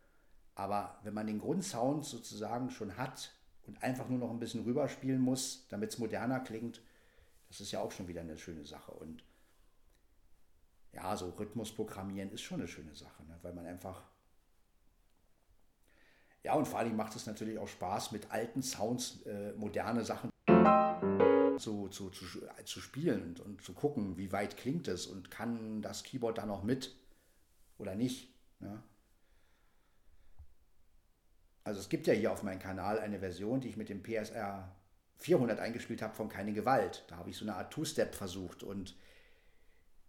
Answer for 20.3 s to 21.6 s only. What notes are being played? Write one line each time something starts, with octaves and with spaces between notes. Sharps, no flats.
F2 F#3 A3 F4 E7
D#5 G5 C6 E6
G2
C#4 G#4 A#4 B4 C#5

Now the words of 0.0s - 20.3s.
Aber wenn man den Grundsound sozusagen schon hat und einfach nur noch ein bisschen rüberspielen muss, damit es moderner klingt, das ist ja auch schon wieder eine schöne Sache. Und ja, so Rhythmus programmieren ist schon eine schöne Sache, ne? weil man einfach ja, und vor allem macht es natürlich auch Spaß, mit alten Sounds äh, moderne Sachen